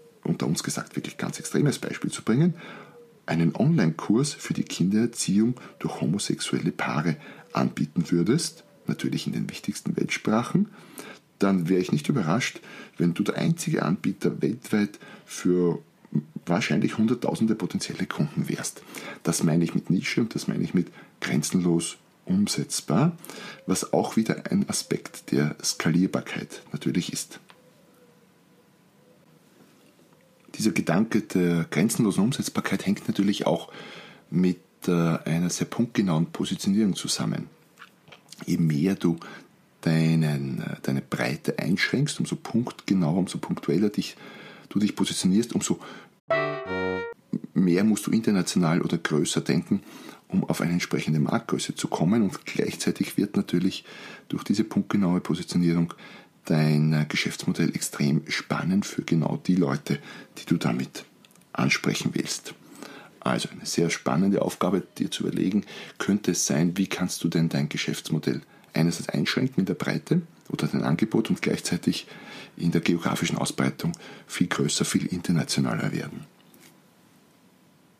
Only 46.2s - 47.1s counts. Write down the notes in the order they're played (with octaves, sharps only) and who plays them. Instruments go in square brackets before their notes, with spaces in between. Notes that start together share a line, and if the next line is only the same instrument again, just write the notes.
[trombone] D3 [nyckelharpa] F#4 G4 [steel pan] E5
[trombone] F#2 [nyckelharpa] A#4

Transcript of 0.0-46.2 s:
unter uns gesagt wirklich ganz extremes Beispiel zu bringen, einen Online-Kurs für die Kindererziehung durch homosexuelle Paare anbieten würdest, natürlich in den wichtigsten Weltsprachen, dann wäre ich nicht überrascht, wenn du der einzige Anbieter weltweit für wahrscheinlich hunderttausende potenzielle Kunden wärst. Das meine ich mit Nische und das meine ich mit grenzenlos umsetzbar, was auch wieder ein Aspekt der Skalierbarkeit natürlich ist. Dieser Gedanke der grenzenlosen Umsetzbarkeit hängt natürlich auch mit äh, einer sehr punktgenauen Positionierung zusammen. Je mehr du deinen, äh, deine Breite einschränkst, umso punktgenauer, umso punktueller dich, du dich positionierst, umso